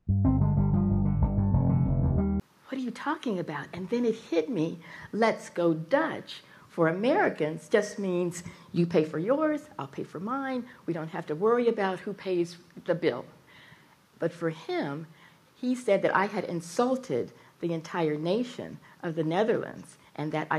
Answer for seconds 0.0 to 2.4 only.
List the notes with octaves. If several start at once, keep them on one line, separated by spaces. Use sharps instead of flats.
G2
G1 C4
D3 G#3
G1 G3
G2 F3
G1
D3
G1
G2
F1
D3
F1
D#2
G3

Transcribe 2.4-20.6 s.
What are you talking about? And then it hit me let's go Dutch. For Americans, just means you pay for yours, I'll pay for mine. We don't have to worry about who pays the bill. But for him, he said that I had insulted the entire nation of the Netherlands and that I